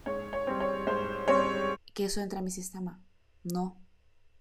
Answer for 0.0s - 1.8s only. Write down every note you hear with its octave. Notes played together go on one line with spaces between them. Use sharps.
G#2 C#5
C#5
G3 C4
C#5
G#2 C5
G3 C4 C#5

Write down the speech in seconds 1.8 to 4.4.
que eso entre a mi sistema. No.